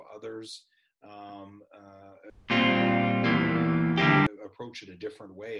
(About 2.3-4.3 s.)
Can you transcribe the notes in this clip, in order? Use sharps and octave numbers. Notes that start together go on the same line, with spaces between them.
A#2 G3 C4 F4
E2 E3 A#3
D3 G3 A#3 E4 G4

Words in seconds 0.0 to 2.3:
Others um, uh,